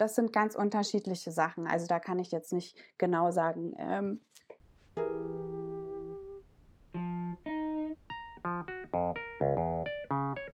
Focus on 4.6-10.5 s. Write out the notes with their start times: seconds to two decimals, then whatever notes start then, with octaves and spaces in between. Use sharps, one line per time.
4.97 E3 G4 G#4 A#4
6.94 F3
7.46 D#4
8.10 A#5
8.45 F3
8.68 F#4
8.94 F2
9.16 A#4
9.41 C#2
9.57 E2
9.86 D5
10.11 C#3
10.36 C#5